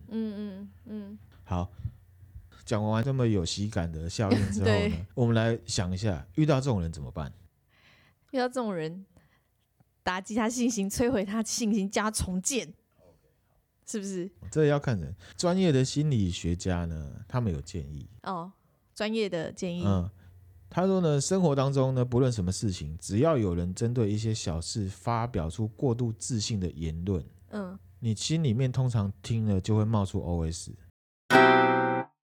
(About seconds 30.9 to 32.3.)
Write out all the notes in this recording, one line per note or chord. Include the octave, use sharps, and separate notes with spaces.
B2 F#3 C4 E4 G4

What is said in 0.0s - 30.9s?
嗯嗯嗯。好，讲完这么有喜感的效应之后呢， 我们来想一下，遇到这种人怎么办？遇到这种人，打击他信心，摧毁他信心，加重建，是不是？这要看人。专业的心理学家呢，他们有建议。哦，专业的建议。嗯。他说呢，生活当中呢，不论什么事情，只要有人针对一些小事发表出过度自信的言论，嗯，你心里面通常听了就会冒出 OS，